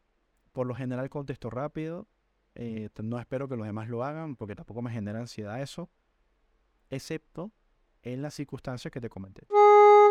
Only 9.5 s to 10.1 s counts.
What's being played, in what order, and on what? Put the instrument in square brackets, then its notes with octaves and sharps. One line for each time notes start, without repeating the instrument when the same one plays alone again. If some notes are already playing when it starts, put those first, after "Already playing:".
[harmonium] G#4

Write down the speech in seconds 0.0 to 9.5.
por lo general contesto rápido. Eh, no espero que los demás lo hagan porque tampoco me genera ansiedad eso. Excepto en las circunstancias que te comenté.